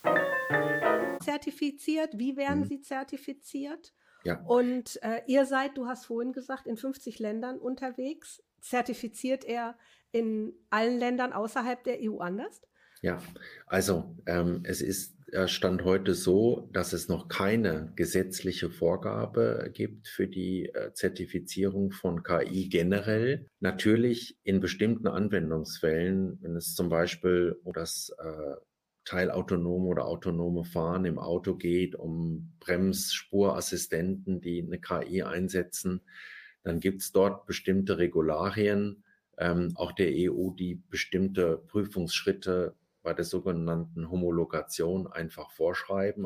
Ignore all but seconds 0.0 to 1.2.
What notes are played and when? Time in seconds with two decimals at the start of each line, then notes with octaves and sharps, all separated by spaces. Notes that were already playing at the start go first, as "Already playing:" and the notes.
0.04 E3 F#3 C4 D4 D#4 D#5
0.16 C#5 A6
0.32 C5
0.50 D3 D#3 G#4 D5 A6
0.81 A3 E4 G4 A#4 B4 D#5
0.99 F3 C#4